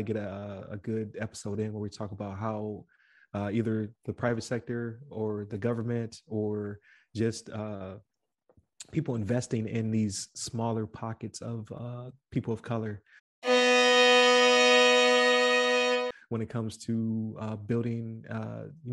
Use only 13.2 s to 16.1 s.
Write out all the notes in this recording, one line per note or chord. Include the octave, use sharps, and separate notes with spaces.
B3 D#5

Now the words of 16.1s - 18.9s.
when it comes to uh, building, uh, you